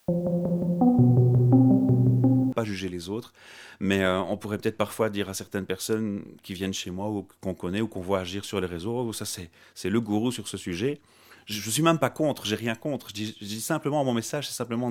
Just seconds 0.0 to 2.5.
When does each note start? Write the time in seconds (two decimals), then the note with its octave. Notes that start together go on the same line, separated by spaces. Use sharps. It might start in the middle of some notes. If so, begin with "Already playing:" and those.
0.08 F3
0.27 F3
0.45 F3
0.62 F3
0.81 B3
0.99 B2
1.17 B2
1.35 B2
1.52 C4
1.71 G3
1.89 B2
2.07 B2
2.24 C4